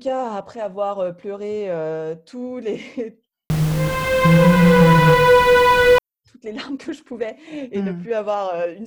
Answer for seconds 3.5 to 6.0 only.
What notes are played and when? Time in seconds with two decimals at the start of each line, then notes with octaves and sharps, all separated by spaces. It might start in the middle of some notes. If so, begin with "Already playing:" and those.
Already playing: D#3
3.69 C5
4.24 E3 B4
4.43 F3
4.62 F3
4.80 E3 B4
4.98 D#3
5.35 B4